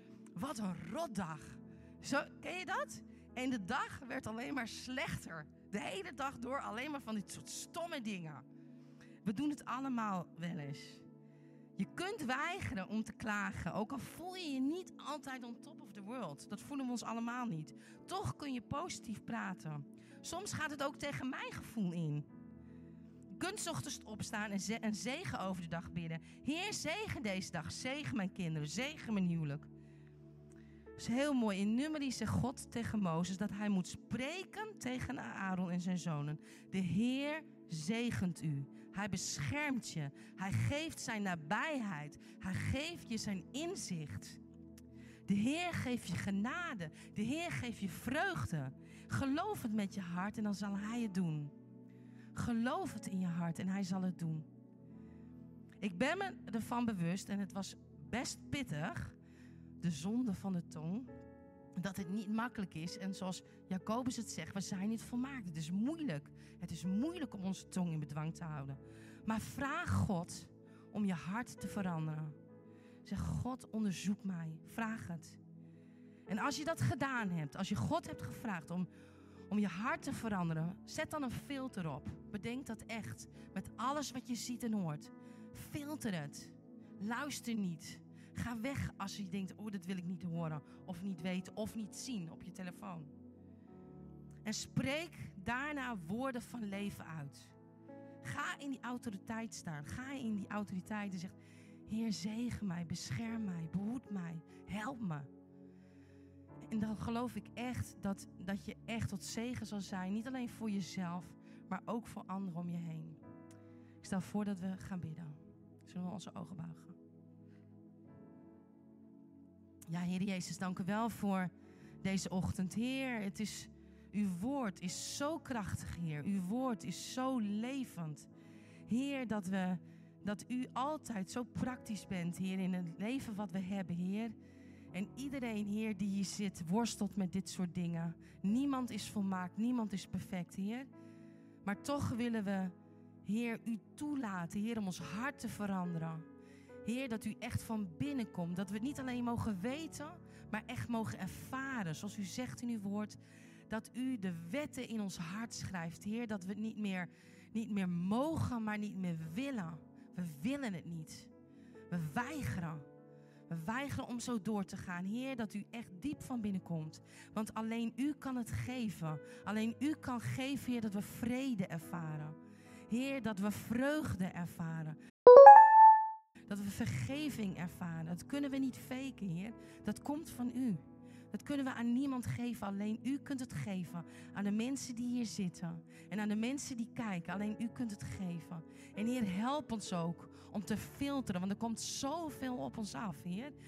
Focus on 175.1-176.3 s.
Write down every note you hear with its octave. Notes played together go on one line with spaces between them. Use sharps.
B4
C#5
G#5
A5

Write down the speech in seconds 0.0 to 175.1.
Wat een rotdag. Zo, ken je dat? En de dag werd alleen maar slechter. De hele dag door alleen maar van dit soort stomme dingen. We doen het allemaal wel eens. Je kunt weigeren om te klagen, ook al voel je je niet altijd on top of the world. Dat voelen we ons allemaal niet. Toch kun je positief praten. Soms gaat het ook tegen mijn gevoel in. Je kunt ochtends opstaan en een zegen over de dag bidden. Heer, zegen deze dag. Zegen mijn kinderen. Zegen mijn huwelijk. Is heel mooi. In Numeri zegt God tegen Mozes dat hij moet spreken tegen Aaron en zijn zonen. De Heer zegent u. Hij beschermt je. Hij geeft zijn nabijheid. Hij geeft je zijn inzicht. De Heer geeft je genade. De Heer geeft je vreugde. Geloof het met je hart en dan zal Hij het doen. Geloof het in je hart en Hij zal het doen. Ik ben me ervan bewust, en het was best pittig, de zonde van de tong, dat het niet makkelijk is. En zoals Jacobus het zegt, we zijn niet volmaakt. Het is moeilijk. Het is moeilijk om onze tong in bedwang te houden. Maar vraag God om je hart te veranderen. Zeg, God, onderzoek mij. Vraag het. En als je dat gedaan hebt, als je God hebt gevraagd om, om je hart te veranderen, zet dan een filter op. Bedenk dat echt. Met alles wat je ziet en hoort. Filter het. Luister niet. Ga weg als je denkt, oh, dat wil ik niet horen, of niet weten, of niet zien op je telefoon. En spreek daarna woorden van leven uit. Ga in die autoriteit staan. Ga in die autoriteit en zeg, Heer, zegen mij, bescherm mij, behoed mij, help me. En dan geloof ik echt dat, dat je echt tot zegen zal zijn. Niet alleen voor jezelf, maar ook voor anderen om je heen. Ik stel voor dat we gaan bidden. Zullen we onze ogen buigen? Ja, Heer Jezus, dank u wel voor deze ochtend. Heer, het is, uw woord is zo krachtig, Heer. Uw woord is zo levend. Heer, dat, we, dat u altijd zo praktisch bent, Heer, in het leven wat we hebben, Heer. En iedereen, Heer, die hier zit, worstelt met dit soort dingen. Niemand is volmaakt, niemand is perfect, Heer. Maar toch willen we, Heer, u toelaten, Heer, om ons hart te veranderen. Heer, dat u echt van binnen komt. Dat we het niet alleen mogen weten, maar echt mogen ervaren. Zoals u zegt in uw woord, dat u de wetten in ons hart schrijft. Heer, dat we het niet meer, niet meer mogen, maar niet meer willen. We willen het niet. We weigeren. We weigeren om zo door te gaan. Heer, dat u echt diep van binnen komt. Want alleen u kan het geven. Alleen u kan geven, Heer, dat we vrede ervaren. Heer, dat we vreugde ervaren.